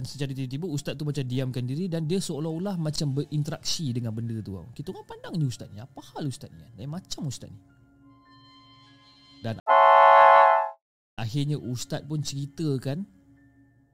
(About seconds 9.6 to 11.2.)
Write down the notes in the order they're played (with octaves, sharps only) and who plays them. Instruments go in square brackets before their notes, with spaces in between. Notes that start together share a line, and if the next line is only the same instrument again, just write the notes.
[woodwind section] C#5 E5 F#5 G#5 A5 C6